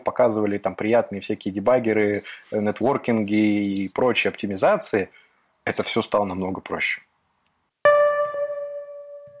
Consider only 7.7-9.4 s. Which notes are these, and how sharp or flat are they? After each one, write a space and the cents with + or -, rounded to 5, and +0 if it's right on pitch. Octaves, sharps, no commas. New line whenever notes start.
D5 -5
D5 -35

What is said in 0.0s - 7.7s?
показывали там приятные всякие дебаггеры, нетворкинги и прочие оптимизации, это все стало намного проще.